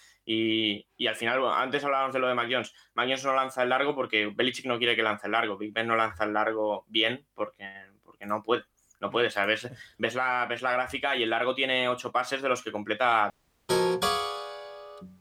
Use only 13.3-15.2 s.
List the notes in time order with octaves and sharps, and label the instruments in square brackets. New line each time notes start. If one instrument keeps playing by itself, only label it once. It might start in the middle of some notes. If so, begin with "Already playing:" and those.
[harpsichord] B2 F3 A4 A#4 G#5
G#4 B4 D5 F5 F#5 C#6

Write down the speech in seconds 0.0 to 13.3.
Y, y, al final, antes hablábamos de lo de Mac Jones. Mac Jones no lanza el largo porque Belichick no quiere que lance el largo. Big Ben no lanza el largo bien porque, porque no puede. No puede, ¿sabes? Ves la, ves la gráfica y el largo tiene ocho pases de los que completa